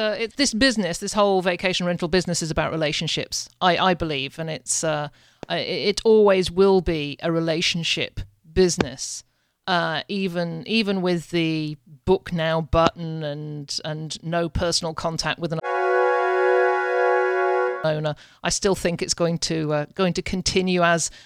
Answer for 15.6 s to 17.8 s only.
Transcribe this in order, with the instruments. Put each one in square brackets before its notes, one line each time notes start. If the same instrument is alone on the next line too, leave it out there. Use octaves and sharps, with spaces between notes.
[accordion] F#4 B4 C#5 F5 G#5